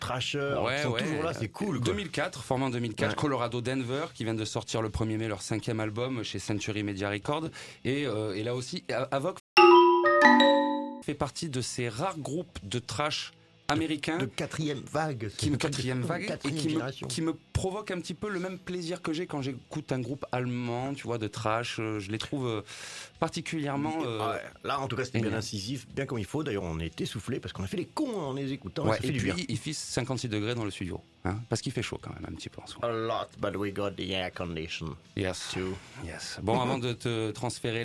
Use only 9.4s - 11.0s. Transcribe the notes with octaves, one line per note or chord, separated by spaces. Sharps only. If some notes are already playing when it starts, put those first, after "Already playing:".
F4 F#4 G#5
B5 G7
D5 D#6 A#6
B3 D4 A5 B5 A6
C#5